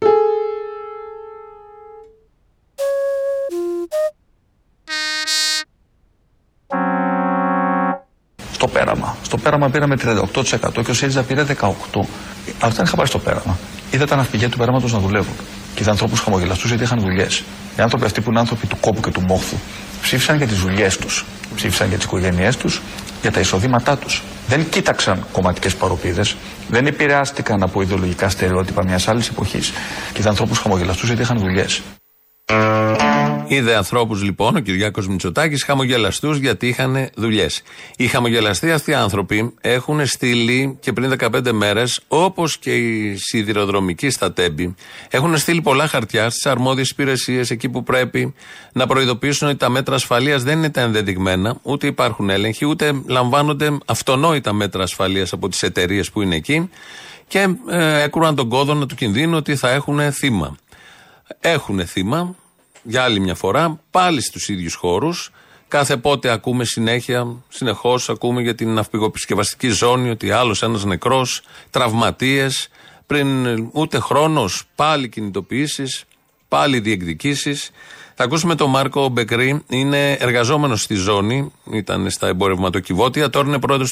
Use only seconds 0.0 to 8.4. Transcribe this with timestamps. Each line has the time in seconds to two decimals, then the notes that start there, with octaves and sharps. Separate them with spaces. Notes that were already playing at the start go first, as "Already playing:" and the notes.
0.02 G#4 A4
2.79 C#5
3.50 F4
3.92 D#5
4.89 D#4
5.26 D#4
6.71 F#3 C4 C#4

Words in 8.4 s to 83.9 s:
Στο πέραμα. Στο πέραμα πήραμε 38% και ο ΣΥΡΙΖΑ πήρε 18%. Αλλά δεν είχα πάει στο πέραμα. Είδα τα ναυπηγεία του πέραματος να δουλεύουν. Και είδα ανθρώπους χαμογελαστούς γιατί είχαν δουλειές. Οι άνθρωποι αυτοί που είναι άνθρωποι του κόπου και του μόχθου ψήφισαν για τις δουλειές τους. Ψήφισαν για τις οικογένειές τους, για τα εισοδήματά τους. Δεν κοίταξαν κομματικές παροπίδες, δεν επηρεάστηκαν από ιδεολογικά στερεότυπα μιας άλλης εποχής. Και είδα ανθρώπους χαμογελαστούς γιατί είχαν δουλειές. Είδε ανθρώπους λοιπόν, ο Κυριάκος Μητσοτάκης, χαμογελαστούς γιατί είχαν δουλειές. Οι χαμογελαστοί αυτοί άνθρωποι έχουν στείλει και πριν 15 μέρες, όπως και οι σιδηροδρομικοί στα τέμπη, έχουν στείλει πολλά χαρτιά στις αρμόδιες υπηρεσίες, εκεί που πρέπει να προειδοποιήσουν ότι τα μέτρα ασφαλείας δεν είναι τα ενδεδειγμένα, ούτε υπάρχουν έλεγχοι, ούτε λαμβάνονται αυτονόητα μέτρα ασφαλείας από τις εταιρείες που είναι εκεί και ε, έκρουαν τον κόδωνα του κινδύνου ότι θα έχουν θύμα. Έχουν θύμα, για άλλη μια φορά, πάλι στους ίδιους χώρους. Κάθε πότε ακούμε συνέχεια, συνεχώς ακούμε για την ναυπηγοεπισκευαστική ζώνη ότι άλλος ένας νεκρός, τραυματίες. Πριν ούτε χρόνος, πάλι κινητοποιήσεις, πάλι διεκδικήσεις. Θα ακούσουμε τον Μάρκο Μπεκρή, είναι εργαζόμενος στη ζώνη, ήταν στα εμπορευματοκιβώτια, τώρα είναι πρόεδρος